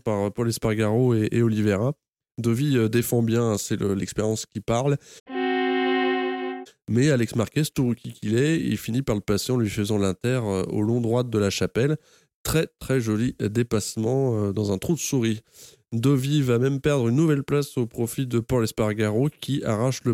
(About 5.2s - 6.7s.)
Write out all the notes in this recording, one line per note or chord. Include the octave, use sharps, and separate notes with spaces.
C4 F#4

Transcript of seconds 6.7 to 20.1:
mais Alex Marquez, tout rookie qu'il est, il finit par le passer en lui faisant l'inter euh, au long droit de la chapelle. Très très joli dépassement dans un trou de souris. Dovi va même perdre une nouvelle place au profit de Paul Espargaro qui arrache le